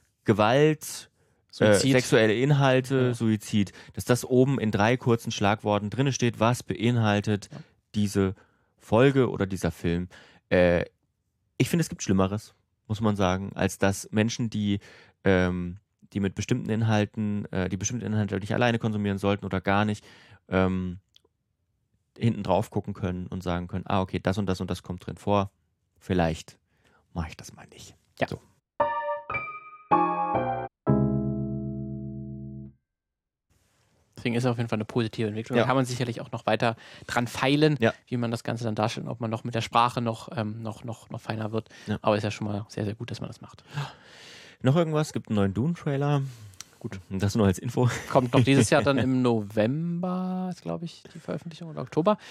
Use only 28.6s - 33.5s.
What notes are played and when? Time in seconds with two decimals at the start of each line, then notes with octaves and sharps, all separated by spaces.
28.80 D5 A#5
29.30 D#6 D7
29.91 F3 D#4 G#5 A5 C#6 D6
30.34 B1 C5 G5
30.87 C#2 C3 G#3 E4 E5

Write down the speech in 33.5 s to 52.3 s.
Deswegen ist es auf jeden Fall eine positive Entwicklung. Ja. Da kann man sicherlich auch noch weiter dran feilen, Ja. wie man das Ganze dann darstellt, und ob man noch mit der Sprache noch, ähm, noch, noch, noch feiner wird. Ja. Aber ist ja schon mal sehr, sehr gut, dass man das macht. Noch irgendwas? Es gibt einen neuen Dune-Trailer. Gut, das nur als Info. Kommt noch dieses Jahr dann im November, ist glaube ich die Veröffentlichung oder Oktober.